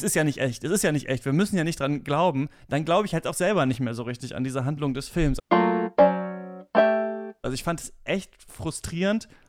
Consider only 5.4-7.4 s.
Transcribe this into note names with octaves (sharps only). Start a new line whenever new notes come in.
F#3 A3 A#3 F4
F#3 C#4 C5 D5
A3 G4 E5